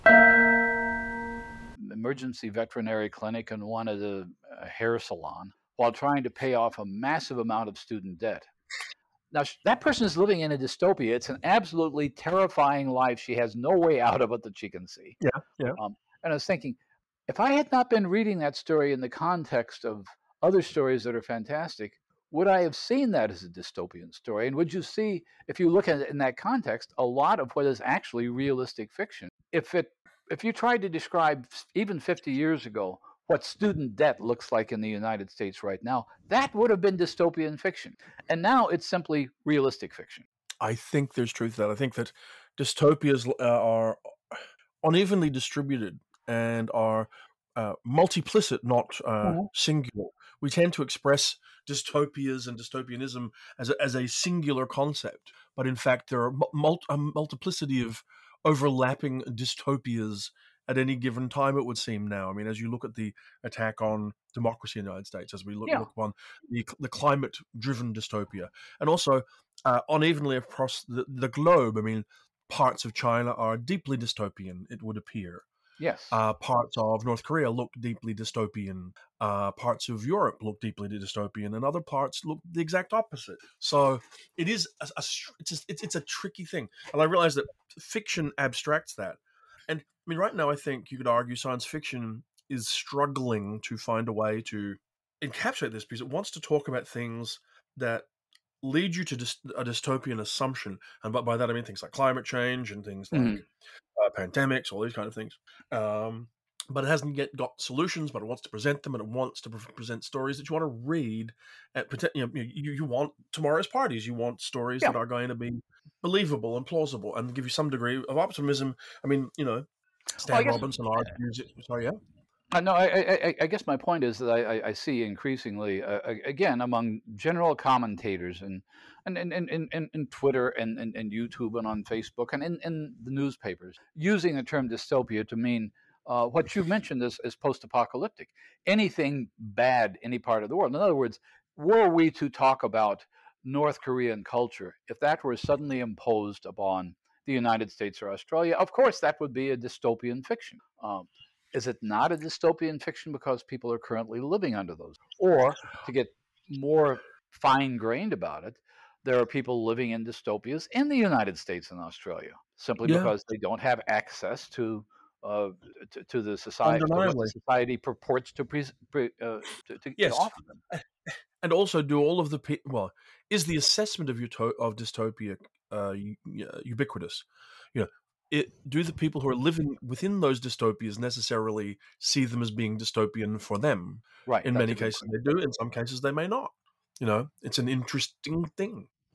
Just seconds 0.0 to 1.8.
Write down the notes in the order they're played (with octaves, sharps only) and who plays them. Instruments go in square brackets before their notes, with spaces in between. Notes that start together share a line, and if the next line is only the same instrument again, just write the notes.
[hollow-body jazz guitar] A#3 E5 [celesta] G6 B6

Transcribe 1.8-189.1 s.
emergency veterinary clinic and one at a, a, hair salon, while trying to pay off a massive amount of student debt. Now, that person is living in a dystopia. It's an absolutely terrifying life. She has no way out of it that she can see. Yeah, yeah. Um, and I was thinking, if I had not been reading that story in the context of other stories that are fantastic, would I have seen that as a dystopian story? And would you see, if you look at it in that context, a lot of what is actually realistic fiction, if it if you tried to describe even 50 years ago what student debt looks like in the United States right now, that would have been dystopian fiction. And now it's simply realistic fiction. I think there's truth to that. I think that dystopias uh, are unevenly distributed and are uh, multiplicit, not uh, mm-hmm. singular. We tend to express dystopias and dystopianism as a, as a singular concept, but in fact, there are mul- a multiplicity of overlapping dystopias at any given time, it would seem now. I mean, as you look at the attack on democracy in the United States, as we look, yeah. look on the, the climate driven dystopia, and also uh, unevenly across the, the globe, I mean, parts of China are deeply dystopian, it would appear. Yes. Uh, parts of North Korea look deeply dystopian. Uh, parts of Europe look deeply dystopian, and other parts look the exact opposite. So it is a, a it's, a, it's it's a tricky thing, and I realize that fiction abstracts that. And I mean, right now, I think you could argue science fiction is struggling to find a way to encapsulate this because it wants to talk about things that lead you to a dystopian assumption, and but by that I mean things like climate change and things like mm uh, pandemics, all these kind of things. Um, but it hasn't yet got solutions. But it wants to present them, and it wants to pre- present stories that you want to read. At, you, know, you, you want tomorrow's parties. You want stories yeah. that are going to be believable and plausible, and give you some degree of optimism. I mean, you know, Stan well, guess, Robinson argues. It, sorry, yeah. Uh, no, I, I, I, guess my point is that I, I see increasingly, uh, again, among general commentators and and and, and, and, and Twitter and, and, and YouTube and on Facebook and in, in the newspapers, using the term dystopia to mean uh, what you mentioned is, is post-apocalyptic. Anything bad, any part of the world. In other words, were we to talk about North Korean culture, if that were suddenly imposed upon the United States or Australia, of course, that would be a dystopian fiction. Um, is it not a dystopian fiction because people are currently living under those? Or to get more fine grained about it, there are people living in dystopias in the United States and Australia simply yeah. because they don't have access to uh, to, to, the society, the society purports to, pre, pre, uh, to, to, yes. offer them. And also, do all of the pe- well is the assessment of uto- of dystopia uh, ubiquitous? You know, it, do the people who are living within those dystopias necessarily see them as being dystopian for them? Right. In many cases, they do. In some cases, they may not. You know, it's an interesting thing.